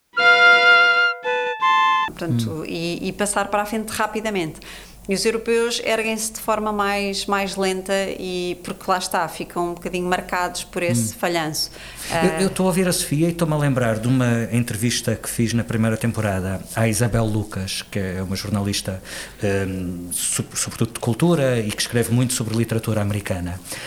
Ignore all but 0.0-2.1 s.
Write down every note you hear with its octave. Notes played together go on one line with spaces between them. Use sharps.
B4 F5 F6
B4 A5
A5 C6